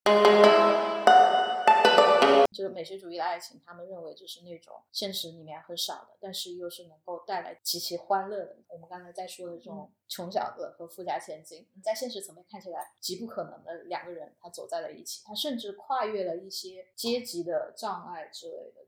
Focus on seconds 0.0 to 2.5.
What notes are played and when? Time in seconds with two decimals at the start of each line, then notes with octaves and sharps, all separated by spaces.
0.06 G#3
0.25 G#3
0.44 E4
1.07 F#5
1.67 A5
1.85 B4
1.98 D5
2.22 C#3